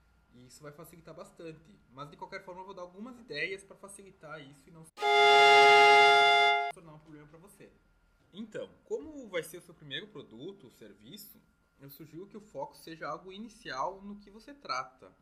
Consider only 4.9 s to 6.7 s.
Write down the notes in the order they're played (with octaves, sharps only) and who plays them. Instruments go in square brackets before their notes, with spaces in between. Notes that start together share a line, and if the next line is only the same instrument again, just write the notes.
[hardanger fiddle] G#4 F5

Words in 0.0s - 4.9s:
E isso vai facilitar bastante. Mas de qualquer forma eu vou dar algumas ideias para facilitar isso e não se